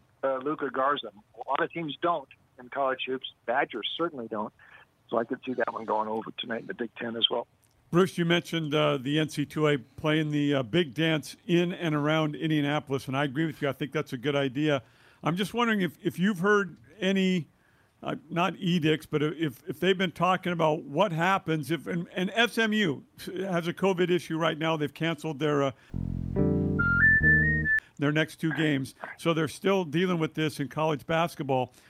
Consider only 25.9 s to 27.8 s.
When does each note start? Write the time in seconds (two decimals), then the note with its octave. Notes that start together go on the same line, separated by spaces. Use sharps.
25.94 F1
26.36 F2 D3 G3
26.79 F1 F6
27.00 A6
27.20 D#2 D#3 A3 A6
27.42 A#6
27.63 A6